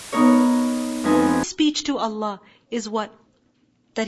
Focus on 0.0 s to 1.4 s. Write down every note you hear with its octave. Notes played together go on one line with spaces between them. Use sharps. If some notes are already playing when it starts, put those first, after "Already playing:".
B3 D#4 A#4 C#5
F2 F3 D#4 B4 G#5